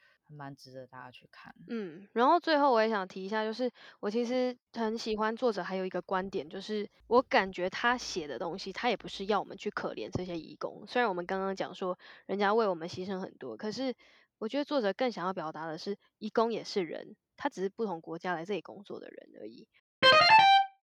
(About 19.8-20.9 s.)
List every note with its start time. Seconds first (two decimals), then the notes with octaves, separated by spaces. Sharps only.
20.03 C5
20.12 D#5
20.21 F5
20.30 A5
20.39 G5